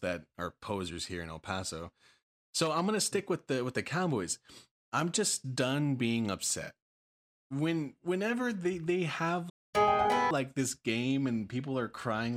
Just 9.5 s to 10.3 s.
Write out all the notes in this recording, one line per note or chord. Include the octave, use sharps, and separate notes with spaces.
G#3 G#5
G5
F#5 G#5
B3 E4